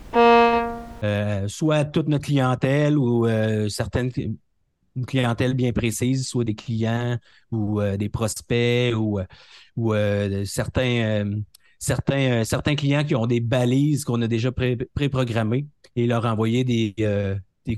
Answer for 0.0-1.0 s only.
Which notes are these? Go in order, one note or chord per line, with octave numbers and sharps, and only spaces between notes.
A#3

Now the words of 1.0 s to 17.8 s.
soit à toute notre clientèle ou certaines une clientèle bien précise, soit des clients ou euh, des prospects ou, euh, euh, certains clients qui ont des balises qu'on a déjà pré- préprogrammées et leur envoyer des